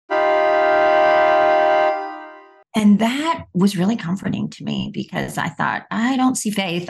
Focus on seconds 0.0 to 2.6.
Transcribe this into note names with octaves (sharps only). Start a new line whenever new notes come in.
D#4 F4 G4 F5 B5